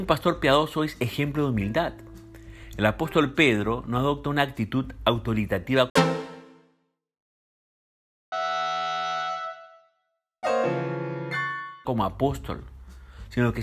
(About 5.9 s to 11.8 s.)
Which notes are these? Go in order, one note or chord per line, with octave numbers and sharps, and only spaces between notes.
E3 C4 A4 A#4 C5
E5 F#5
A#3 C5 C#5 D#5 F5 F#5
C#3 E3 F3
C#6 F#6 A6 C7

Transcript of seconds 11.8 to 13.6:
como apóstol, sino que